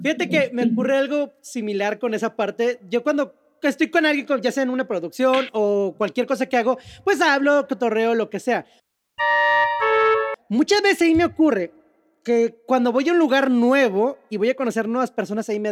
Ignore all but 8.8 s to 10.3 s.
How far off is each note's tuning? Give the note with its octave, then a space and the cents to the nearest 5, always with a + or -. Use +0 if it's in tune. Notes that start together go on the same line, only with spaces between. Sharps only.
D5 +0 A#5 +10
A4 +0 C#5 +0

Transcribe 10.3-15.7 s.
Muchas veces ahí me ocurre que cuando voy a un lugar nuevo y voy a conocer nuevas personas, ahí me